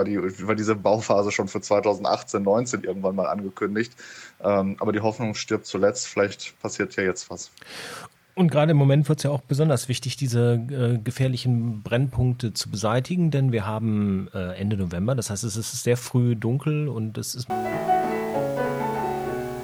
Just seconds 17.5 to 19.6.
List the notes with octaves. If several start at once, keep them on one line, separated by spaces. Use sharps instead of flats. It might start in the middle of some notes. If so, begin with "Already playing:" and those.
Already playing: A2 F#4 F#5
E4 E5
A1
F#4 F#5
A3
E4 E5
C#3 C#4 C#5
B3 B4
C#3
A3 A4
C#2 A4
F#4
B2 F#4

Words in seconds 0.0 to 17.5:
die, war diese Bauphase schon für 2018, 19 irgendwann mal angekündigt. Ähm, aber die Hoffnung stirbt zuletzt. Vielleicht passiert ja jetzt was. Und gerade im Moment wird es ja auch besonders wichtig, diese äh, gefährlichen Brennpunkte zu beseitigen, denn wir haben äh, Ende November, das heißt, es ist sehr früh dunkel und es ist